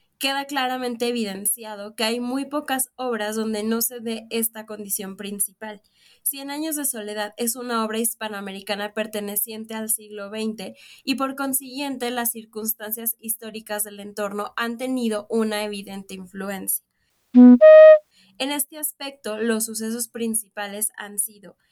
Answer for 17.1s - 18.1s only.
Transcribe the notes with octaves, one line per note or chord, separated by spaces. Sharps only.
B3
D#5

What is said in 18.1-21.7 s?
En este aspecto, los sucesos principales han sido